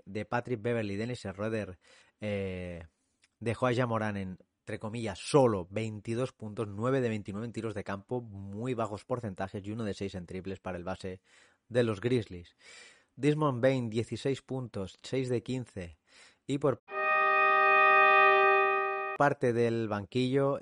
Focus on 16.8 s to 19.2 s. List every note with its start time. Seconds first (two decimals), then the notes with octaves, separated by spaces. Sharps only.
16.92 G4 D#5